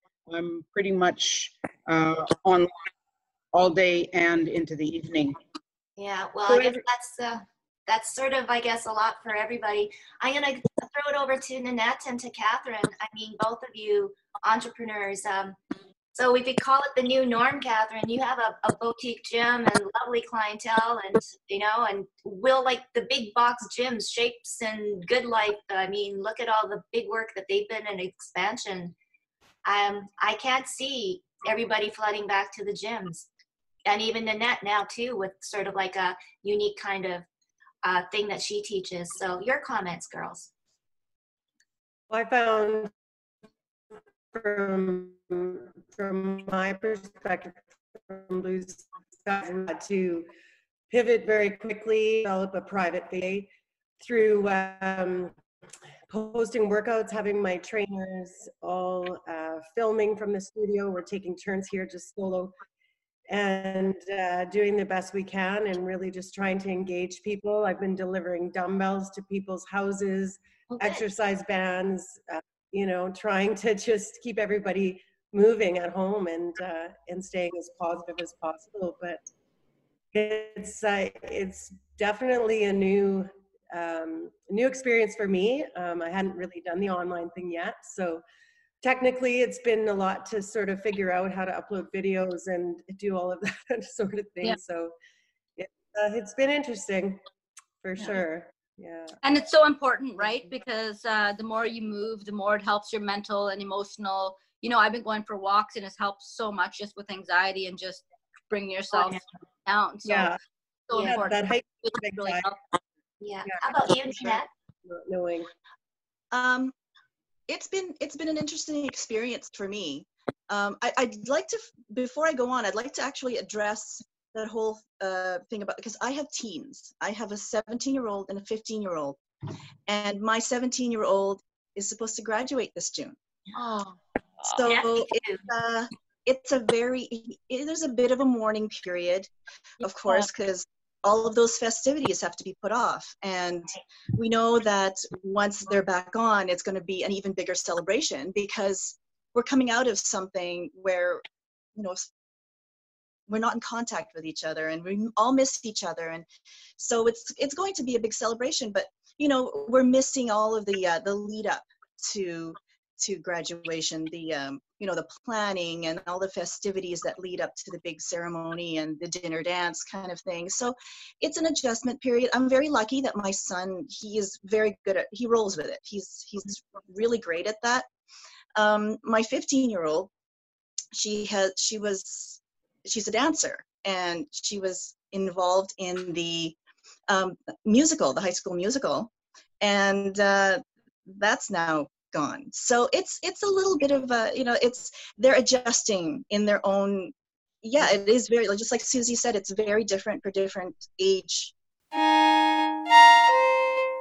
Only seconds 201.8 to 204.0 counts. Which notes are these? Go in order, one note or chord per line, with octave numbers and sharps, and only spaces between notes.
D#4 G#5
F5 A#5
C5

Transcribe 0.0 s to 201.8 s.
I'm pretty much uh, online all day and into the evening. Yeah, well, So I guess that's uh, that's sort of, I guess, a lot for everybody. I'm gonna throw it over to Nanette and to Catherine. I mean, both of you entrepreneurs. Um, So we could call it the new norm, Catherine. You have a, a boutique gym and lovely clientele, and you know, and will like the big box gyms, Shapes and Good Life. I mean, look at all the big work that they've been in expansion. Um, I can't see everybody flooding back to the gyms, and even Nanette now too, with sort of like a unique kind of uh, thing that she teaches. So your comments, girls. Well, I found from from my perspective from Sky to pivot very quickly, develop a private faith through um, posting workouts, having my trainers all uh, filming from the studio. We're taking turns here, just solo, and uh, doing the best we can, and really just trying to engage people. I've been delivering dumbbells to people's houses, okay. exercise bands, uh, you know, trying to just keep everybody moving at home and uh, and staying as positive as possible. But it's uh, it's definitely a new um, new experience for me. Um, I hadn't really done the online thing yet, so technically it's been a lot to sort of figure out how to upload videos and do all of that sort of thing. Yeah. So it, uh, it's been interesting for yeah. sure yeah and it's so important right because uh, the more you move the more it helps your mental and emotional you know i've been going for walks and it's helped so much just with anxiety and just bringing yourself oh, yeah. down so, yeah so yeah, important that really yeah. yeah how about you Nanette? knowing um it's been it's been an interesting experience for me. Um, I, i'd like to before i go on i'd like to actually address that whole uh, thing about because I have teens. I have a 17 year old and a 15 year old, and my 17 year old is supposed to graduate this June. Oh, so it's, uh, it's a very it, there's a bit of a mourning period, of course, because all of those festivities have to be put off, and we know that once they're back on, it's going to be an even bigger celebration because we're coming out of something where you know we're not in contact with each other and we all miss each other. And so it's it's going to be a big celebration but you know we're missing all of the uh, the lead up to to graduation the um, you know the planning and all the festivities that lead up to the big ceremony and the dinner dance kind of thing. So it's an adjustment period. I'm very lucky that my son he is very good at he rolls with it. He's he's really great at that. Um, my 15 year old she has she was she's a dancer and she was involved in the um, musical, the high school musical, and uh, that's now gone. So it's it's a little bit of a you know it's they're adjusting in their own. Yeah, it is very just like Susie said. It's very different for different age